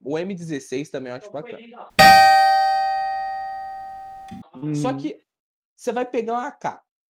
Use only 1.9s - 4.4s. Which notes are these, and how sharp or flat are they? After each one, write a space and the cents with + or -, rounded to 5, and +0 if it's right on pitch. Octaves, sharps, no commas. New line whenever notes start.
D#5 +0 G5 -20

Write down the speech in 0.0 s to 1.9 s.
O M16 também eu acho bacana.